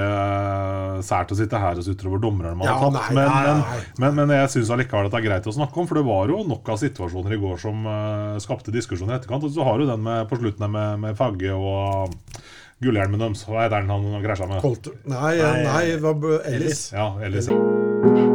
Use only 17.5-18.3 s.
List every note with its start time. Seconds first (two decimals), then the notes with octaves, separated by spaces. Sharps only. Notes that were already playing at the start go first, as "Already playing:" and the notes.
Already playing: A#2 G#3 A#4
18.03 B2 G#3